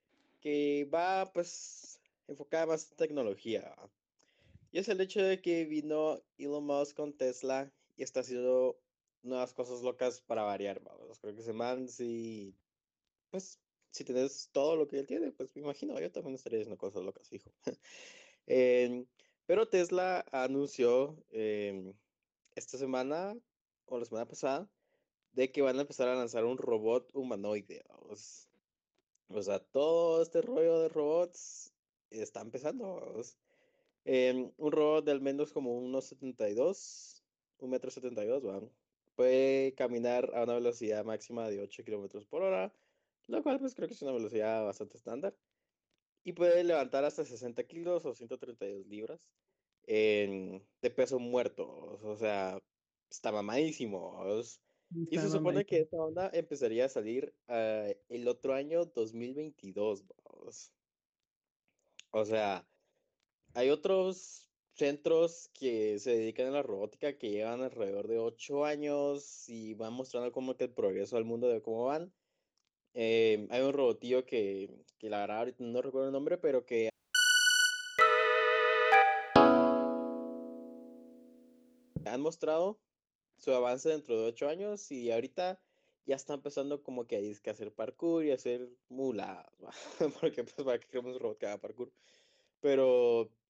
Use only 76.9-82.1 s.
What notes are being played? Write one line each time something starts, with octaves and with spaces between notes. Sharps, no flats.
F#6
A4 B4 D#5 E6 B6
G5 G#6 D7
B3 C#4 E4 G#4